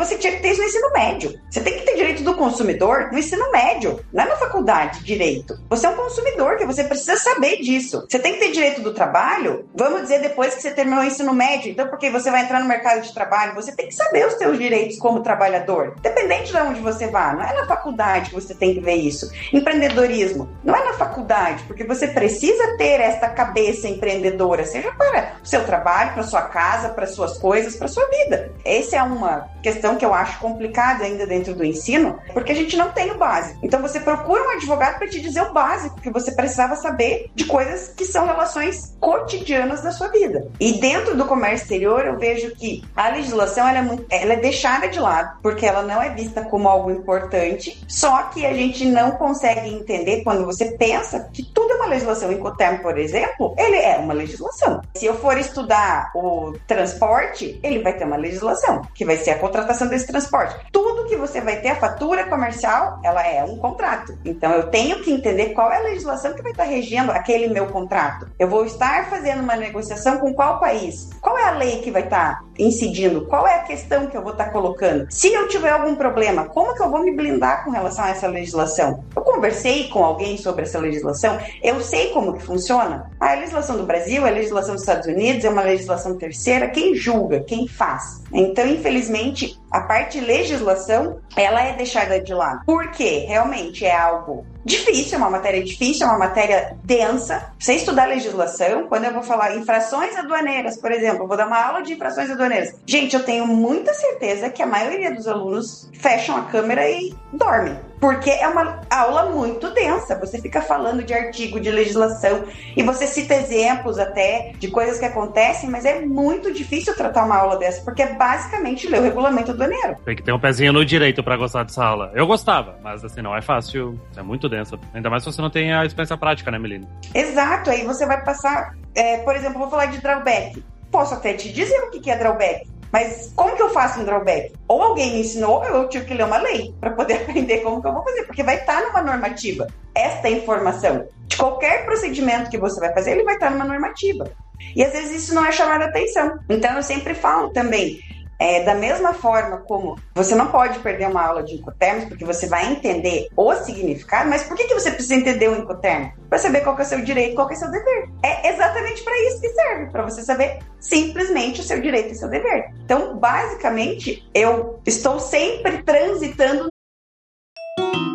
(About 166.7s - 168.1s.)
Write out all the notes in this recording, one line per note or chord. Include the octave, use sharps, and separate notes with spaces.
E5
F4 F#4 A#5
E3 C4 D#4 E4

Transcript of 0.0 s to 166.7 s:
você tinha que ter isso no ensino médio. Você tem que ter direito do consumidor no ensino médio, não é na faculdade de direito. Você é um consumidor que você precisa saber disso. Você tem que ter direito do trabalho, vamos dizer depois que você terminou o ensino médio, então porque você vai entrar no mercado de trabalho, você tem que saber os seus direitos como trabalhador, independente de onde você vá. Não é na faculdade que você tem que ver isso. Empreendedorismo não é na faculdade, porque você precisa ter esta cabeça empreendedora, seja para o seu trabalho, para sua casa, para suas coisas, para sua vida. Essa é uma questão que eu acho complicada ainda dentro do ensino, porque a gente não tem o básico. Então você procura um advogado para te dizer o básico que você precisava saber de coisas que são relações cotidianas da sua vida. E dentro do comércio exterior, eu vejo que a legislação ela é, muito, ela é deixada de lado, porque ela não é vista como algo importante, só que a gente não consegue entender quando você pensa que tudo é uma legislação. Incoterm, por exemplo, ele é uma legislação. Se eu for estudar o transporte, ele vai ter uma legislação, que vai ser a contratação desse transporte. Tudo que você vai ter, a fatura comercial, ela é um contrato. Então eu tenho que entender qual é a legislação que vai estar regendo aquele meu contrato. Eu vou estar fazendo uma negociação com qual país? Qual é a lei que vai estar incidindo? Qual é a questão que eu vou estar colocando? Se eu tiver algum problema, como que eu vou me blindar com relação a essa legislação? Eu conversei com alguém sobre essa legislação, eu sei como que funciona. A legislação do Brasil, a legislação dos Estados Unidos é uma legislação terceira, quem julga, quem faz. Então, infelizmente, a parte legislação, ela é deixada de lado. Porque realmente é algo difícil, é uma matéria difícil, é uma matéria densa. Você estudar legislação, quando eu vou falar infrações aduaneiras, por exemplo, eu vou dar uma aula de infrações aduaneiras. Gente, eu tenho muita certeza que a maioria dos alunos fecham a câmera e dormem. Porque é uma aula muito densa. Você fica falando de artigo, de legislação, e você cita exemplos até de coisas que acontecem, mas é muito difícil tratar uma aula dessa, porque é basicamente ler o regulamento aduaneiro. Tem que ter um pezinho no direito para gostar dessa aula. Eu gostava, mas assim, não é fácil, é muito densa. Ainda mais se você não tem a experiência prática, né, Melina? Exato, aí você vai passar, é, por exemplo, vou falar de drawback. Posso até te dizer o que é drawback. Mas como que eu faço um drawback? Ou alguém me ensinou, ou eu tive que ler uma lei para poder aprender como que eu vou fazer, porque vai estar numa normativa esta informação. De qualquer procedimento que você vai fazer, ele vai estar numa normativa. E às vezes isso não é chamado a atenção. Então eu sempre falo também, é, da mesma forma como você não pode perder uma aula de incotermos, porque você vai entender o significado, mas por que, que você precisa entender o incotermo? Para saber qual é o seu direito, qual é o seu dever. É exatamente para isso que serve, para você saber simplesmente o seu direito e seu dever. Então, basicamente, eu estou sempre transitando